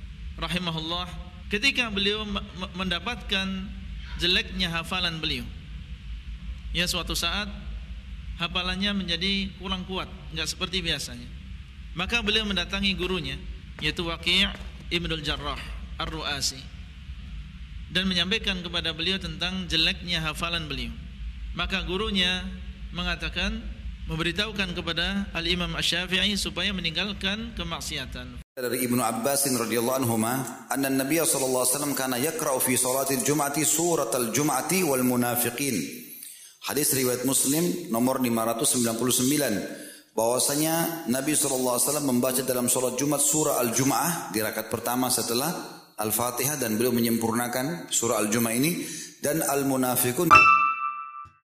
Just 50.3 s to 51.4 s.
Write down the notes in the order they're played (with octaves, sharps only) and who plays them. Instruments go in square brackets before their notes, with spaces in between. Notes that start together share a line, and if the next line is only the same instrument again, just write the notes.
[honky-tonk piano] D6 E6 E7